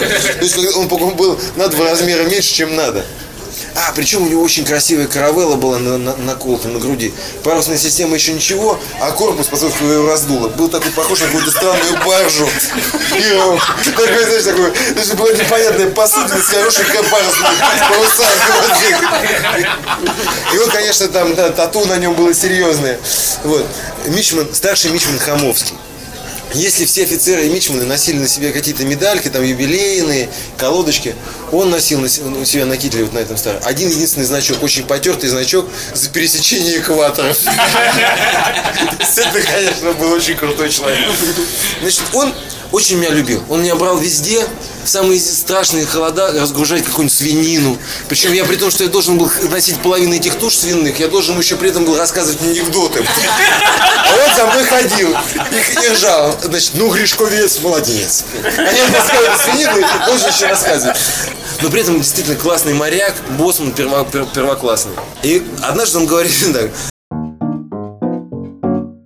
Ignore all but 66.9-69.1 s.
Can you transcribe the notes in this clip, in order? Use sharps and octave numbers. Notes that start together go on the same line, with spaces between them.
D#2
D#3 A#3 D4
G#2
F3 B3 D#4
F#1
F#2 D3 F#3 A#3